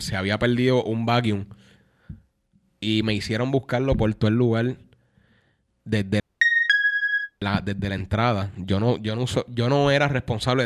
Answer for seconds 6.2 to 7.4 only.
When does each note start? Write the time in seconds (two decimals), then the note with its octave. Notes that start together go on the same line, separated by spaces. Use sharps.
6.41 A#6
6.70 G#6